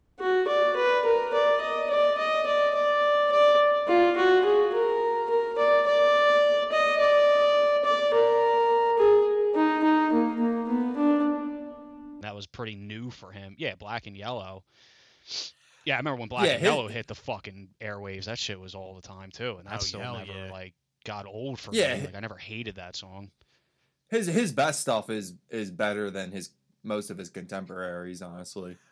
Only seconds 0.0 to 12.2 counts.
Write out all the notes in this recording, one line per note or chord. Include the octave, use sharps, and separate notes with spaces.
F#4
D5
B4
A#4
D5
D#5
D5
D#5
D5
D5
D5
F4
F#4
G#4
A#4
A#4
D5
D5
D#5
D5
D5
A#4
G#4
D#4
D#4
A#3
A#3
B3
D4